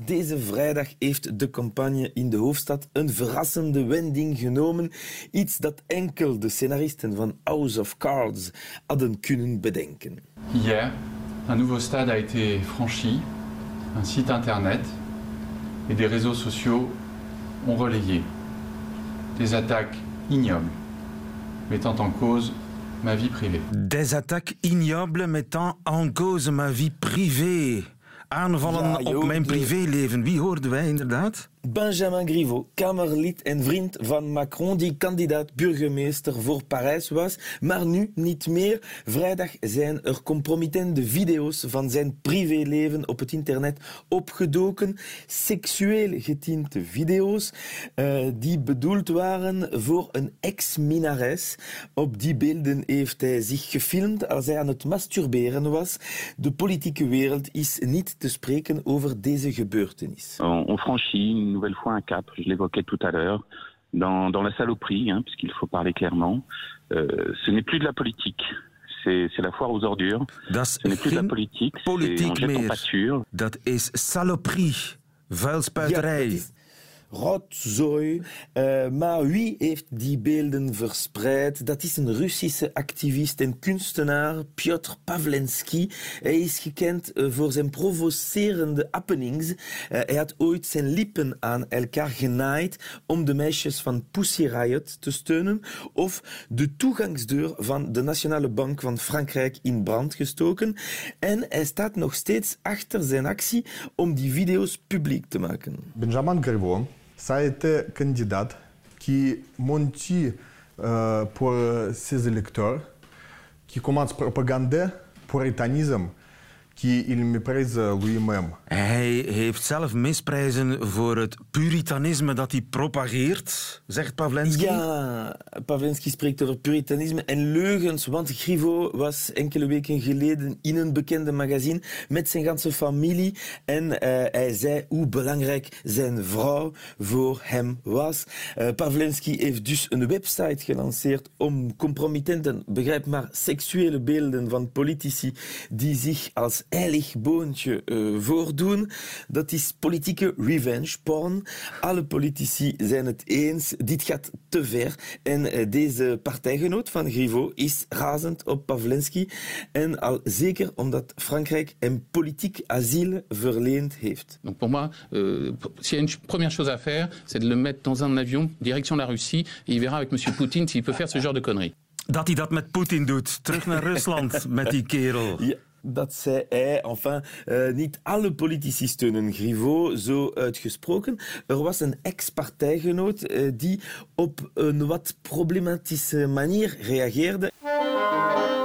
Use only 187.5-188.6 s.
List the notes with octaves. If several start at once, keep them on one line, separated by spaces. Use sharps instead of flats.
D4
C4
G#3
D#3 G#3
D4
G#3 C4